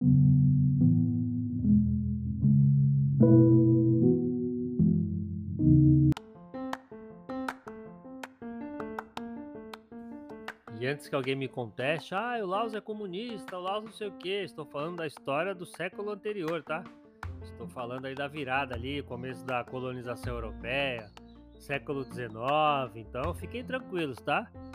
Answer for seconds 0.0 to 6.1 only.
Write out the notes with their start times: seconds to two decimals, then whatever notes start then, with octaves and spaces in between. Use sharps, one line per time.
0.01 E2 C#3 F#3 B3
0.81 A2 E3 B3
1.60 E2 B2 G#3
2.40 C#2 C#3 G#3
3.20 B2 A3 E4 B4
3.99 E3 B3 F#4
4.79 F#2 E3 G#3
5.59 D#2 C#3 E3 B3 D#4